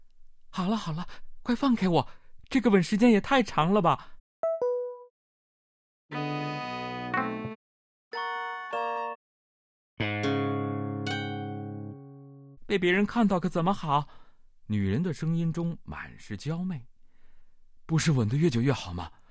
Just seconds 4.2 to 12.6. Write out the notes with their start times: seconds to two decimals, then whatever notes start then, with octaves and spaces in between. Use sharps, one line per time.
4.43 E5
4.62 B4
6.11 C#2 D3 B3 D#5
6.63 B1
7.14 A3 C4 F#4
8.13 A#4 F#5 A#5 C#6 A6
8.73 A#3 D5 A#5 C#6 E7
10.00 G#2
10.23 C#3
11.06 F#5 G5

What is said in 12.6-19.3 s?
被别人看到可怎么好？女人的声音中满是娇媚。不是吻得越久越好吗？